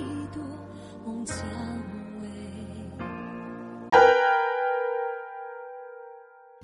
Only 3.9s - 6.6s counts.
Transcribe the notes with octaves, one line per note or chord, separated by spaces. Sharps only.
A#4 B4 G5 G#5 A#5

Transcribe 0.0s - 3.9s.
朵红蔷薇，